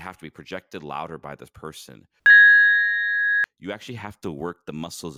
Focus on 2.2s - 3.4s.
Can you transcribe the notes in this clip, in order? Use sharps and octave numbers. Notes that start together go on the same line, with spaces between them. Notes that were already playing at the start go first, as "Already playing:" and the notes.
G#6 A#6